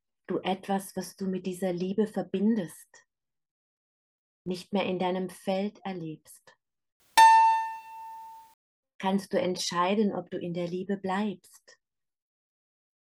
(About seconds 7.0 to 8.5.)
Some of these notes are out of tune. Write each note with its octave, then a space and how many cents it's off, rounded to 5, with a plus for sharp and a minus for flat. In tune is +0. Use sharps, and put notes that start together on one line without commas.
A5 +30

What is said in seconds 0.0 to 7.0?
du etwas, was du mit dieser Liebe verbindest, nicht mehr in deinem Feld erlebst,